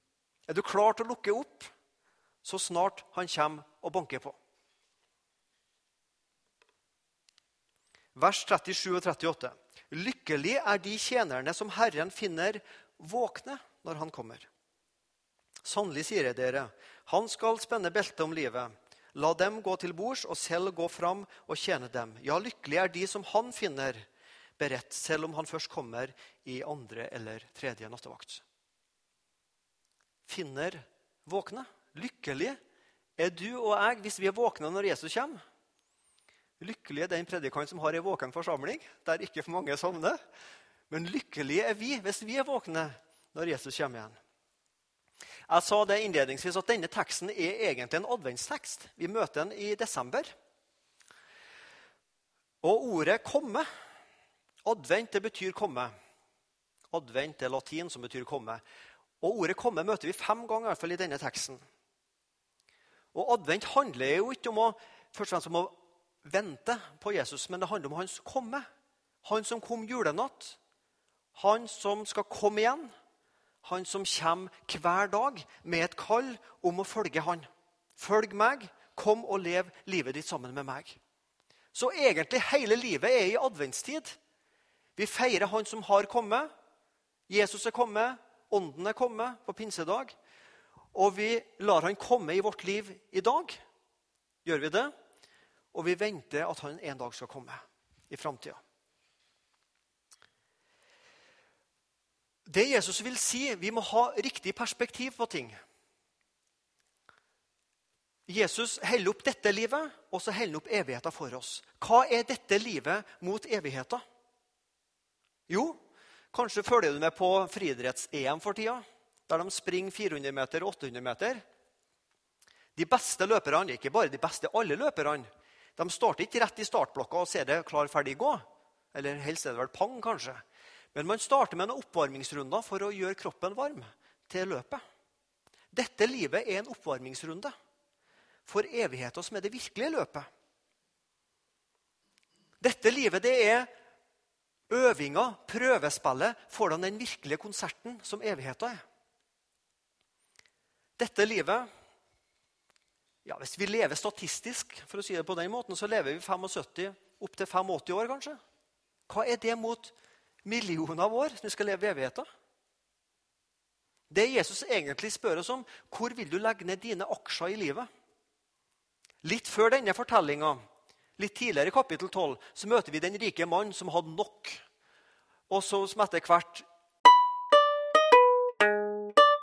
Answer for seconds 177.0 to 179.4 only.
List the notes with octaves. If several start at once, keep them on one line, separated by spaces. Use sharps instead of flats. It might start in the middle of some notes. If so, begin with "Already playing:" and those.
B5
D5
D#5
B4
G#3
D5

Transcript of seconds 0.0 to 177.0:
Er du klar til å lukke opp så snart han kommer og banker på? Vers 37 og 38. Lykkelig er de tjenerne som Herren finner våkne når han kommer. Sannelig sier jeg dere, han skal spenne beltet om livet. La dem gå til bords og selv gå fram og tjene dem. Ja, lykkelig er de som han finner beredt, selv om han først kommer i andre eller tredje nattevakt. Finner våkne. Lykkelig er du og jeg hvis vi er våkne når Jesus kommer. Lykkelig er den predikant som har ei våken forsamling, der ikke for mange sovner. Men lykkelige er vi hvis vi er våkne når Jesus kommer igjen. Jeg sa det innledningsvis at denne teksten er egentlig en adventstekst. Vi møter den i desember. Og ordet 'komme' Advent det betyr komme. Advent er latin, som betyr komme. Og Ordet 'komme' møter vi fem ganger i, hvert fall i denne teksten. Og Advent handler jo ikke om å, først og fremst om å vente på Jesus, men det handler om hans komme. Han som kom julenatt. Han som skal komme igjen. Han som kommer hver dag med et kall om å følge han. Følg meg, kom og lev livet ditt sammen med meg. Så egentlig hele livet er i adventstid. Vi feirer Han som har kommet. Jesus er kommet, Ånden er kommet på pinsedag. Og vi lar Han komme i vårt liv i dag. Gjør vi det? Og vi venter at Han en dag skal komme i framtida. Det Jesus vil si, vi må ha riktig perspektiv på ting. Jesus heller opp dette livet, og så heller han opp evigheten for oss. Hva er dette livet mot evigheten? Jo, kanskje følger du med på friidretts-EM for tida, der de springer 400 meter og 800 meter. De beste løperne, ikke bare de beste, alle løperne, de starter ikke rett i startblokka og ser det klar, ferdig, gå. Eller helst er det vel pang, kanskje. Men man starter med noen oppvarmingsrunder for å gjøre kroppen varm til løpet. Dette livet er en oppvarmingsrunde for evigheten som er det virkelige løpet. Dette livet det er øvinga, prøvespillet, foran den virkelige konserten som evigheta er. Dette livet ja, Hvis vi lever statistisk, for å si det på den måten, så lever vi 75 opp til 85 år, kanskje. Hva er det mot millioner av år som vi skal leve i evigheten? Det Jesus egentlig spør oss om, hvor vil du legge ned dine aksjer i livet? Litt før denne fortellinga, litt tidligere i kapittel 12, så møter vi den rike mannen som hadde nok. Og så, som etter hvert